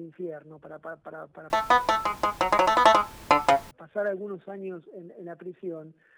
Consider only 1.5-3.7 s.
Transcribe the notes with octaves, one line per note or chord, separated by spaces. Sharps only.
A3
B3
A3
G#3
G#3
F#3
G#3
F#3
A3
B3
A3
G#3
D3
C#3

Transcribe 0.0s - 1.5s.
infierno, para, para, para,